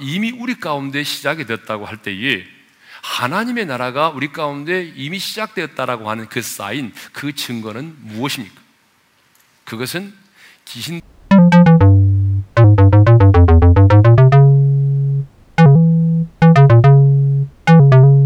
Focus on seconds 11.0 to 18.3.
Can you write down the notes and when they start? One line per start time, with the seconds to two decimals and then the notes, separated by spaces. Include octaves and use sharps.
11.31 G3
11.38 F3
11.52 F3
11.66 E3
11.81 G2
12.57 A#2
12.64 G#2
12.78 G2
12.93 G#2
13.07 A#2
13.20 G2
13.34 F2
13.48 E2
13.62 F2
13.76 G2
13.90 G#2
14.05 A#2
14.18 C3
14.32 C#3
15.58 E3
15.66 C#3
15.75 E3
16.42 E3
16.56 C#3
16.70 A#2
16.84 C#3
17.67 E3
17.80 C#3
17.92 C3
18.03 C#3